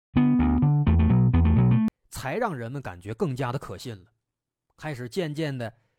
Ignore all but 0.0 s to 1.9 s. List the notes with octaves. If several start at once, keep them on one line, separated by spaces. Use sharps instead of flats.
D3 B3
D2
D3
E2 A3
A3
B2 F#3
E2 B3
A3
B2 F#3
A3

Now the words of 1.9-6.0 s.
才让人们感觉更加的可信了，开始渐渐的